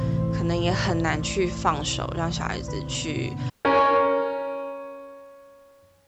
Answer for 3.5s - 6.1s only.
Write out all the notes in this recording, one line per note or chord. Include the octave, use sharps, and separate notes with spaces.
C#4 A#4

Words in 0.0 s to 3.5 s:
可能也很难去放手，让小孩子去